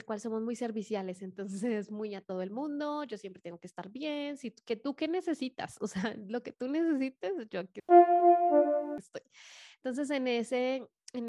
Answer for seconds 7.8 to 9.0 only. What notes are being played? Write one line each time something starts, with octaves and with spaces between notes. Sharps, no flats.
F4
F4
D4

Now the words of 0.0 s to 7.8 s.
cual somos muy serviciales, entonces muy a todo el mundo, yo siempre tengo que estar bien, si que tú qué necesitas, o sea, lo que tú necesites, yo aquí